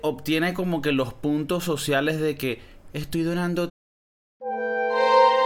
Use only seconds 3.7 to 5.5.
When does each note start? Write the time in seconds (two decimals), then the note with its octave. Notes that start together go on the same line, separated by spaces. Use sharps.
4.42 A3 B4 G5
4.92 C5 A#5 C6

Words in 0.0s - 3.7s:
obtiene como que los puntos sociales de que estoy donando